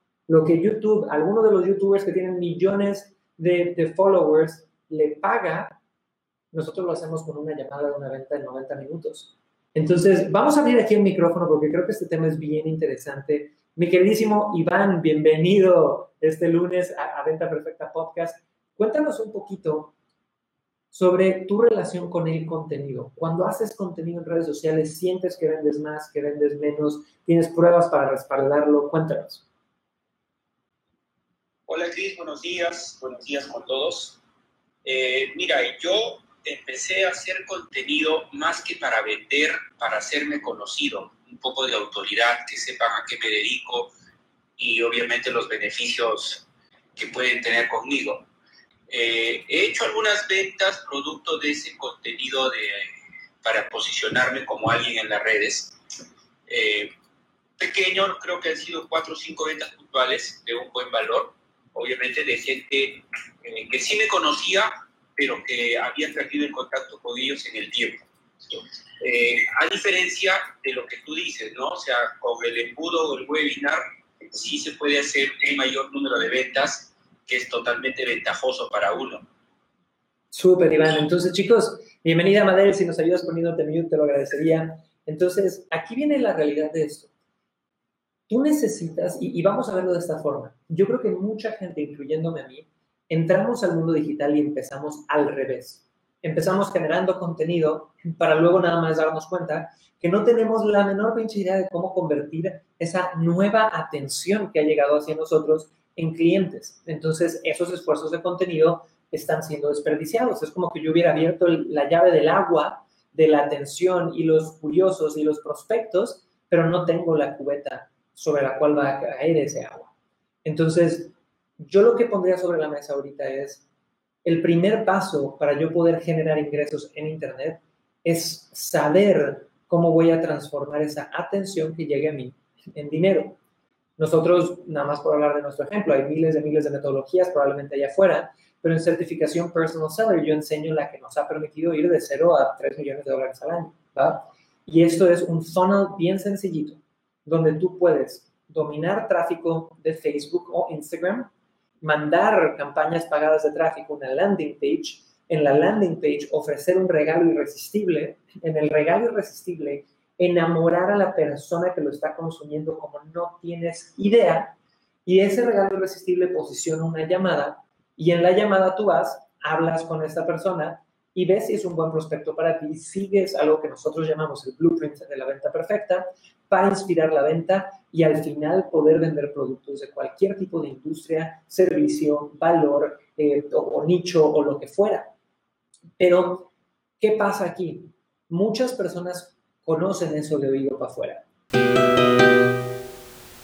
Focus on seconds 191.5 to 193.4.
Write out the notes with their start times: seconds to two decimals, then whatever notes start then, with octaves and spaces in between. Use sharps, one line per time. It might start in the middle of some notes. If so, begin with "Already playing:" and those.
191.53 B2 G4
191.76 E5
191.97 B2 D#5
192.19 G4